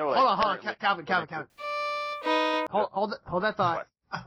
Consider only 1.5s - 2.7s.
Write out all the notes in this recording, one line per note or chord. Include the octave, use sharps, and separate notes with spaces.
D5
D#4 B4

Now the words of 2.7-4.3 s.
Hold, hold, it- hold that thought. What?